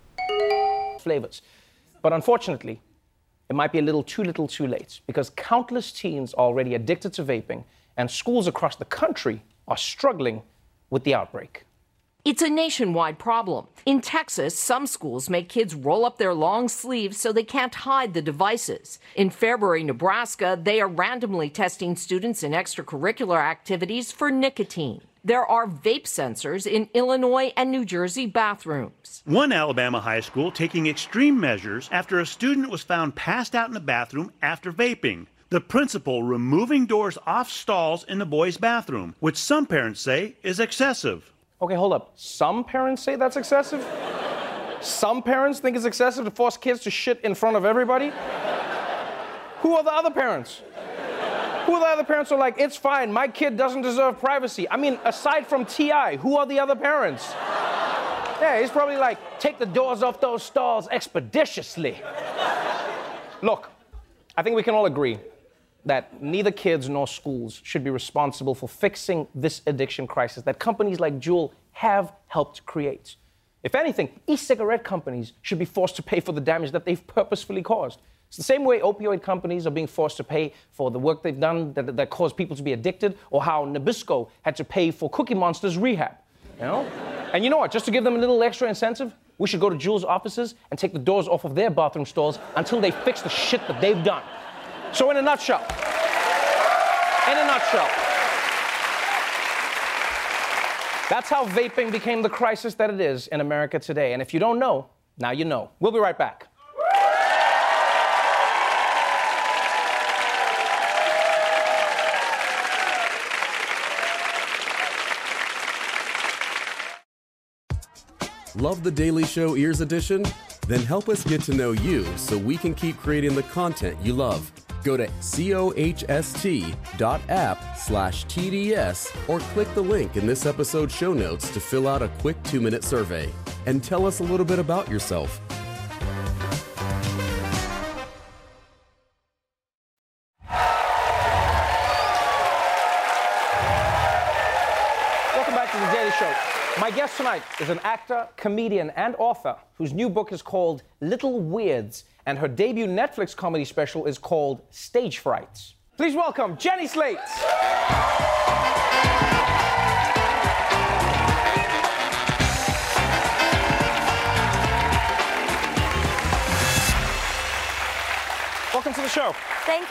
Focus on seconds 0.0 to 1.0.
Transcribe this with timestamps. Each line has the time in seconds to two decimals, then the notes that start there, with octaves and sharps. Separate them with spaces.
0.18 F#5
0.29 G#4
0.40 E5
0.50 G5